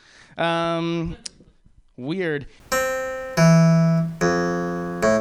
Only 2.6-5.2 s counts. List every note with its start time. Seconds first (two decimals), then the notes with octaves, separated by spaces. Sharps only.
2.72 C4
3.37 E3
4.21 F2
5.03 A2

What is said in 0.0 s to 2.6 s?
Um, weird.